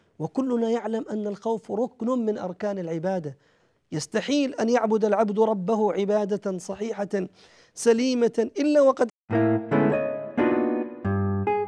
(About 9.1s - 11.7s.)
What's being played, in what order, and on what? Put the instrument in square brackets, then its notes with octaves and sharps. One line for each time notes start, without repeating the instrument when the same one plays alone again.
[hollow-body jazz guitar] A2 A#3 E4
D3 G#3 A3 B3 C#4 E4
C#5 D#5
A#3 B3 D4 D#4 F4 F#4
G2
G#4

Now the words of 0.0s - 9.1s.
وكلنا يعلم أن الخوف ركن من أركان العبادة. يستحيل أن يعبد العبد ربه عبادة صحيحة سليمة إلا وقد